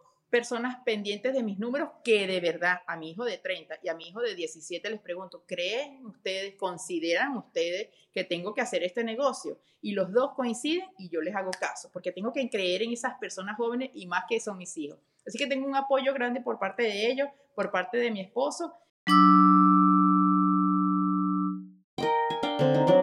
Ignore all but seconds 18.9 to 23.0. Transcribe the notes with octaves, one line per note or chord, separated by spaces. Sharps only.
F#3 D4 D6 E6
A#4 D#5 G5
G#5
D4 F5 G5
D3 C4
D#4
F#3 D4 D5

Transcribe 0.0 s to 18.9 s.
personas pendientes de mis números que de verdad a mi hijo de 30 y a mi hijo de 17 les pregunto, ¿creen ustedes, consideran ustedes que tengo que hacer este negocio? Y los dos coinciden y yo les hago caso, porque tengo que creer en esas personas jóvenes y más que son mis hijos. Así que tengo un apoyo grande por parte de ellos, por parte de mi esposo.